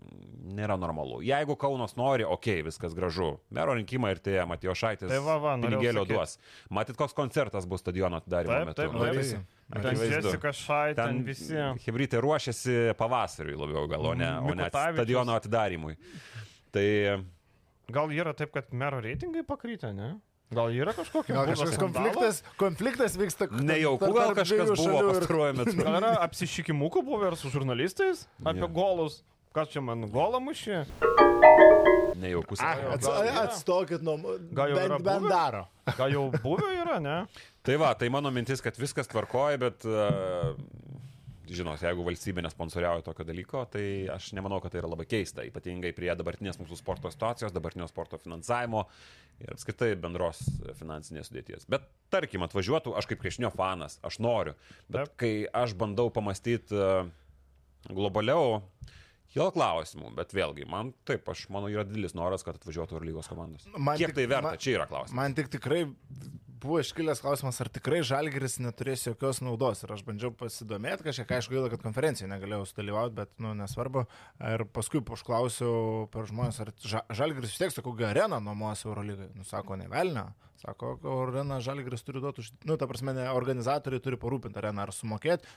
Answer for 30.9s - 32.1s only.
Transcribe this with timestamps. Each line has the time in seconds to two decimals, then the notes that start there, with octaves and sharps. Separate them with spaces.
31.02 G4 A#4 B4
31.17 D4 F4 G#4 D5 G#5 D6
31.42 D#5 F5 F#5 A5 A#5
31.58 E4 F#4 D5 D#5
31.71 G#4
31.85 F4 F#4 D5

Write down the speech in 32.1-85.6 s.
Nejaukus. Ats, atstokit nuo... Gal jau bent, bent buvę? daro. Gal jau buvę yra, ne? Tai va, tai mano mintis, kad viskas tvarkoja, bet, uh, žinot, jeigu valstybė nesponsoriauja tokio dalyko, tai aš nemanau, kad tai yra labai keista, ypatingai prie dabartinės mūsų sporto situacijos, dabartinio sporto finansavimo ir apskritai bendros finansinės sudėties. Bet tarkim, atvažiuotų, aš kaip krešinio fanas, aš noriu, bet Taip. kai aš bandau pamastyti uh, globaliau, Kilo klausimų, bet vėlgi, man taip, aš manau, yra didelis noras, kad atvažiuotų ir lygos komandos. Man Kiek tik- tai verta, man- čia yra klausimas. Man tik tikrai buvo iškilęs klausimas, ar tikrai Žalgiris neturės jokios naudos. Ir aš bandžiau pasidomėti, kažkiek, aišku, gaila, kad konferencijoje negalėjau sudalyvauti, bet, nu, nesvarbu. Ir paskui užklausiau per žmonės, ar Žalgiris vis tiek, sakau, areną nuomos Eurolygai. Nu, sako, ne velnio. Sako, areną Žalgiris turi duoti, nu, ta prasme, organizatoriai turi parūpinti areną ar sumokėti.